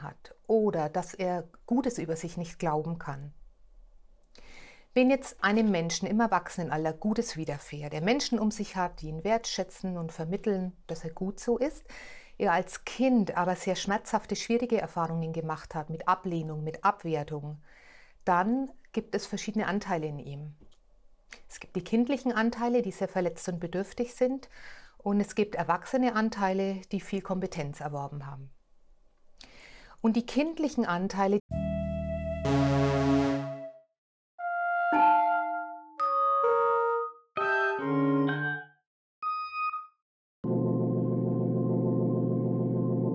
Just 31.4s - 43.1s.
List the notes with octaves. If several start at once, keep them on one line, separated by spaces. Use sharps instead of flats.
D#1 E5
C#3
F5
D#4 G#5 A5
C#5 D#6
A#4
G4 D#5 E5 A5 E6 G6
D3 C#4 G#4 A#4 C6
F#5 G#5 G6
D#6
B2 D#3 F3 F#3 A3 C4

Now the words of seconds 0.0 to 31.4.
hat, oder dass er Gutes über sich nicht glauben kann. Wenn jetzt einem Menschen im Erwachsenenalter Gutes widerfährt, der Menschen um sich hat, die ihn wertschätzen und vermitteln, dass er gut so ist, er als Kind aber sehr schmerzhafte, schwierige Erfahrungen gemacht hat mit Ablehnung, mit Abwertung, dann gibt es verschiedene Anteile in ihm. Es gibt die kindlichen Anteile, die sehr verletzt und bedürftig sind, und es gibt erwachsene Anteile, die viel Kompetenz erworben haben. Und die kindlichen Anteile,